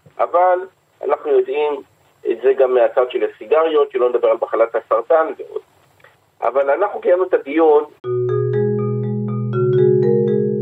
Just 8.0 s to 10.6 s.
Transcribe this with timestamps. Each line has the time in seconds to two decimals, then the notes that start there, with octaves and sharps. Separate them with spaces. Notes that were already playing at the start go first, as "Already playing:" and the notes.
8.04 B2 F#4
8.29 B2 G#4
8.53 G#3 G#4
8.79 B2
9.04 G#3
9.28 B2
9.53 C#3 F#4
9.73 F#4
9.78 G#3 G#4
10.03 G#3 A#4
10.27 G#3 G#4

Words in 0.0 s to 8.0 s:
אבל אנחנו יודעים את זה גם מהצד של הסיגריות, שלא נדבר על מחלת הסרטן ועוד. אבל אנחנו קיימנו את הדיון